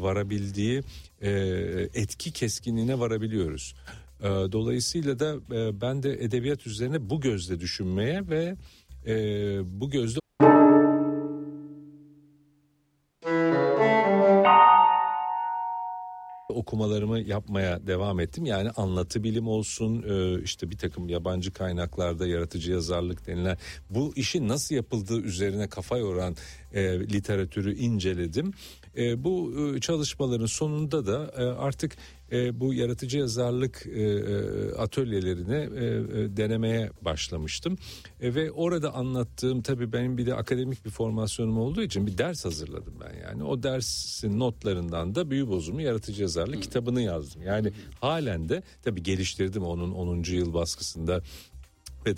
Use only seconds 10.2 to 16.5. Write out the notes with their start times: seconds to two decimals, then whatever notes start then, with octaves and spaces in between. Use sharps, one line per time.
10.40 C#3 D4 D#4 G#4 A4
13.25 E3
13.51 C#3
13.77 A3
14.03 G3
14.21 G3
14.45 F#5 A5 A#5 C6 D#6